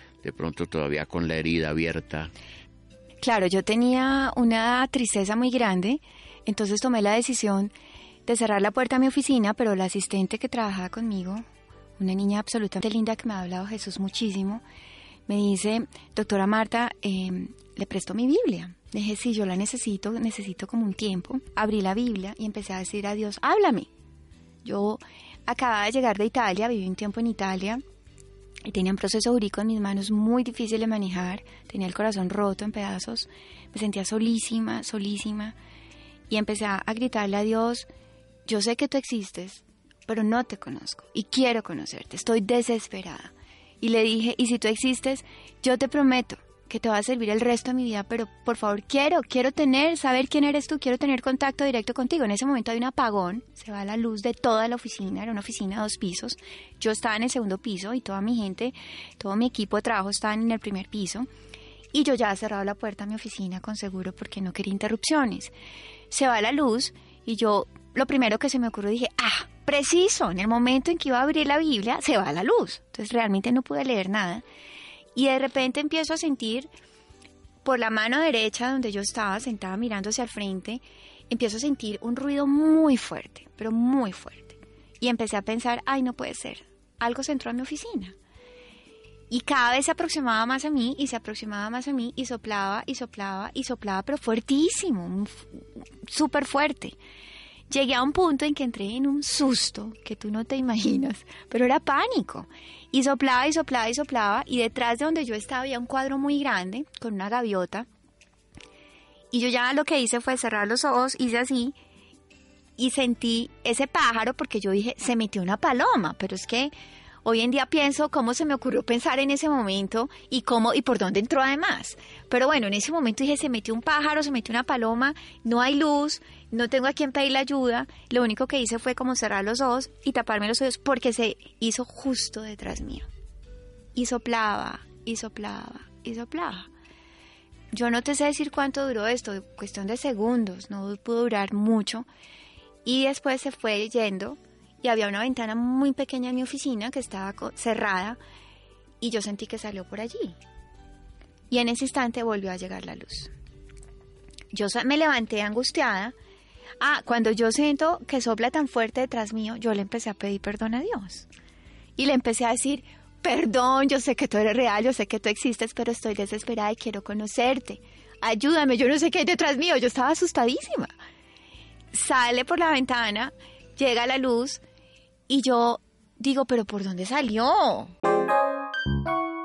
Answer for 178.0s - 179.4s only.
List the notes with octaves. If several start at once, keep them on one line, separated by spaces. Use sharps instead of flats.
F3 G#3 C4 G4 C5 D5
C#4 C5 D#5 G#5
G6
C#2
E4 F#5 C#6